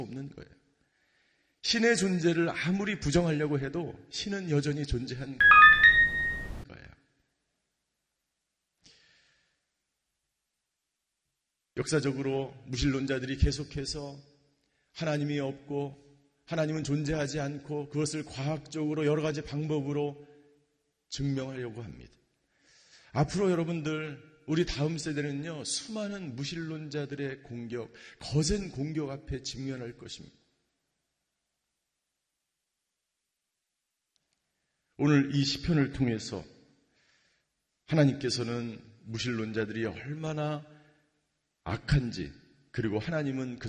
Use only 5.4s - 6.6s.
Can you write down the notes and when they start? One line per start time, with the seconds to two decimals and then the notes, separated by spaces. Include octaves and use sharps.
5.41 G#6
5.51 D#6
5.62 A6
5.73 A6
5.84 A#6